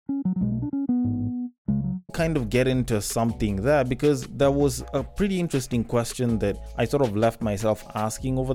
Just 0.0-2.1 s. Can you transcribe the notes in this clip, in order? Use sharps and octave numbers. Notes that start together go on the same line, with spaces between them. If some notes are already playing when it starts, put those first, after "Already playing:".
C#4
F#3
F#3
B1 B2 G#3
A3
D4
C#4
B3
A1 G#2
C#2 C#3 G#3
F#3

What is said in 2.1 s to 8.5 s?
kind of get into something there because there was a pretty interesting question that I sort of left myself asking over